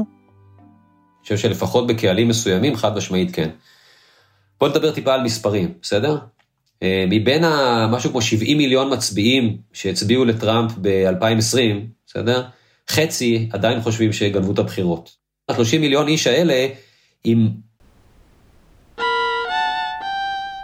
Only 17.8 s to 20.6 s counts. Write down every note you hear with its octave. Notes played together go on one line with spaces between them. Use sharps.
A#4 B5
F#5 A5
G5